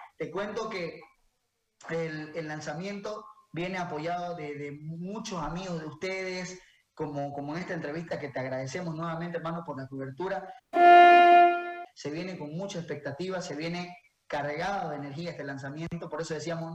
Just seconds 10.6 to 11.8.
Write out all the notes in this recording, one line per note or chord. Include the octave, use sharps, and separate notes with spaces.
F4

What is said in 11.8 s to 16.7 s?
Se viene con mucha expectativa, se viene cargado de energía este lanzamiento, por eso decíamos,